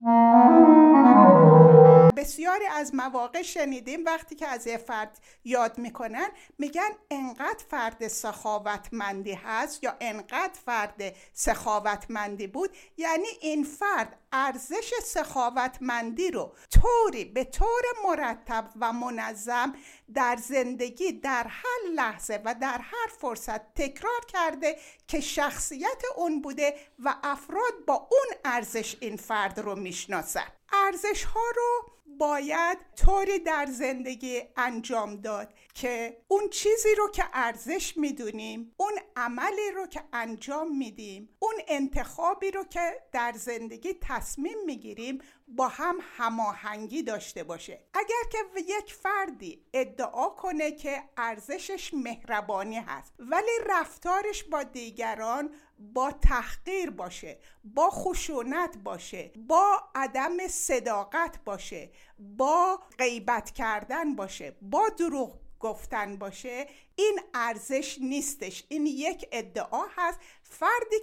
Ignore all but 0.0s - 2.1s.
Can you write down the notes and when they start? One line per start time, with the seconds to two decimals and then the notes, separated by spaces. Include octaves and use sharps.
0.03 A#3
0.33 B3
0.48 E4
0.63 D#4
0.93 C#4
1.03 B3
1.14 G#3
1.24 F#3
1.33 E3
1.43 D#3
1.53 E3
1.69 D#3
1.83 E3